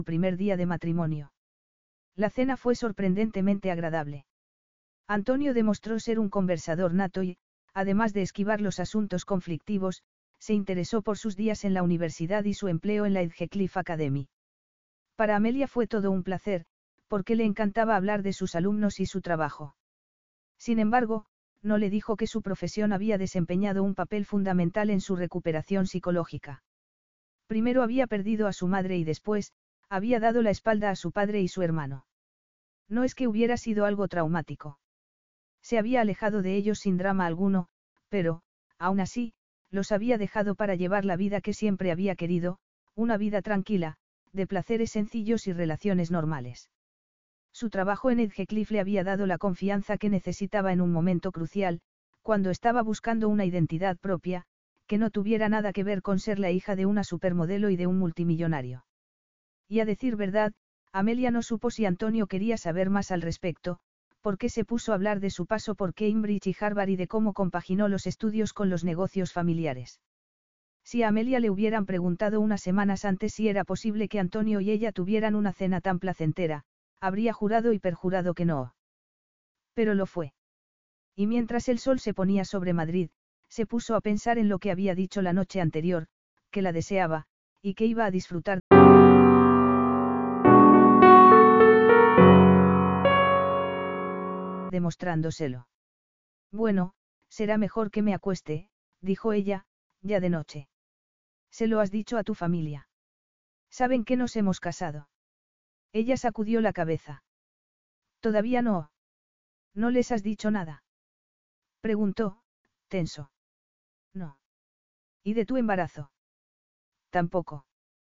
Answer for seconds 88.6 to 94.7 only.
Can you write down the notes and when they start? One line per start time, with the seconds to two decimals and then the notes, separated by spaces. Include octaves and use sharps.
88.71 F#2 C#3 F#3 B3 G4
90.45 B2 G#3 B3 D4 F#4
90.74 F#4
91.02 F#4
91.32 A4
91.60 A4
91.89 A#4
92.18 F#2 C#3 F#3 B4
93.05 C#5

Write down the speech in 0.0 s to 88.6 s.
primer día de matrimonio. La cena fue sorprendentemente agradable. Antonio demostró ser un conversador nato y, además de esquivar los asuntos conflictivos, se interesó por sus días en la universidad y su empleo en la Edgecliff Academy. Para Amelia fue todo un placer, porque le encantaba hablar de sus alumnos y su trabajo. Sin embargo, no le dijo que su profesión había desempeñado un papel fundamental en su recuperación psicológica. Primero había perdido a su madre y después, había dado la espalda a su padre y su hermano. No es que hubiera sido algo traumático. Se había alejado de ellos sin drama alguno, pero, aún así, los había dejado para llevar la vida que siempre había querido, una vida tranquila, de placeres sencillos y relaciones normales. Su trabajo en Edgecliff le había dado la confianza que necesitaba en un momento crucial, cuando estaba buscando una identidad propia, que no tuviera nada que ver con ser la hija de una supermodelo y de un multimillonario. Y a decir verdad, Amelia no supo si Antonio quería saber más al respecto, por qué se puso a hablar de su paso por Cambridge y Harvard y de cómo compaginó los estudios con los negocios familiares. Si a Amelia le hubieran preguntado unas semanas antes si era posible que Antonio y ella tuvieran una cena tan placentera, habría jurado y perjurado que no. Pero lo fue. Y mientras el sol se ponía sobre Madrid, se puso a pensar en lo que había dicho la noche anterior, que la deseaba, y que iba a disfrutar